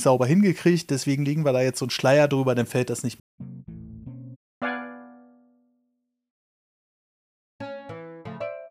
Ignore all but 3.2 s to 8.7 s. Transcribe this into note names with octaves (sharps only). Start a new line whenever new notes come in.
C3 F#3 A#3
D#1 A1 E3 A3
B2 A#3 C4 C#4
B3 D5 F5 F#5 G#5
C#4
E3
C#3 F3 A3
C5 D5 E5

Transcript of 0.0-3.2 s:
sauber hingekriegt, deswegen legen wir da jetzt so einen Schleier drüber, dann fällt das nicht